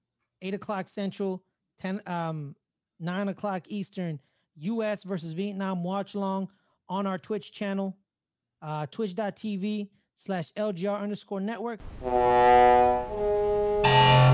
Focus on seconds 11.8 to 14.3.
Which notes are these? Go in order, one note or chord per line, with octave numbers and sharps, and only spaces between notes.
B2
G#3
C3 A5